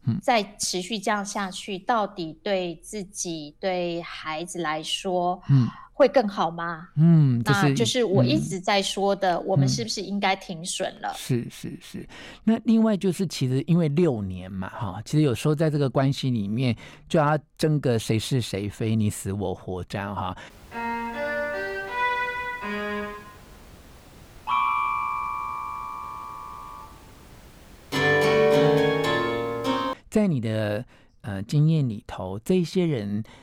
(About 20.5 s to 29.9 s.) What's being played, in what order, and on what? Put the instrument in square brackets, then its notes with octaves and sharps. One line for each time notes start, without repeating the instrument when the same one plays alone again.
[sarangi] A#3
D4
G4
B4
G#3
[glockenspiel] A5 B5 C#6 D6 E6 D7
[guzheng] G2 D3 E4 B4 D5 B5
G3 A3 F#4
F#2 D3 D#3 C#4
C#5 G#5
A#2 F4 C#5 A5
C4 C#4 D#4